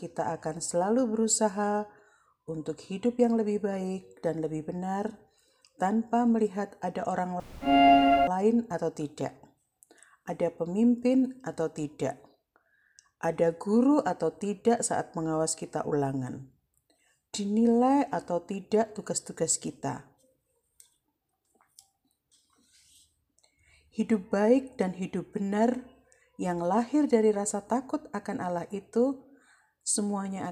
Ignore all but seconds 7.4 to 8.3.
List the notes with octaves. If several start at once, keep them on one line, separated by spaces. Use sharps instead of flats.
C#4 F5